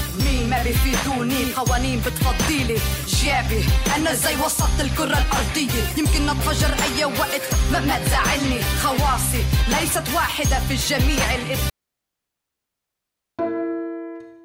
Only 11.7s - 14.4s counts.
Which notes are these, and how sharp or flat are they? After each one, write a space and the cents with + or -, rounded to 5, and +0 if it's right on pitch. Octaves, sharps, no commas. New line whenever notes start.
E4 +20 A#4 -35